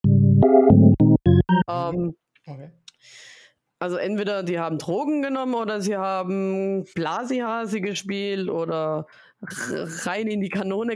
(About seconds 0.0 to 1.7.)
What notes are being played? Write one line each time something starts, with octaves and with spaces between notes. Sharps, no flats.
G#2 C#3 G3
C4 G4 G#4 E5 F5
G#2 D3 F#3 G#3 A3 C4
A#2 D#3 G#3 C4 D#4
F#2 C#3 F#3 F4 G#6
F3 F#3 A#5 G6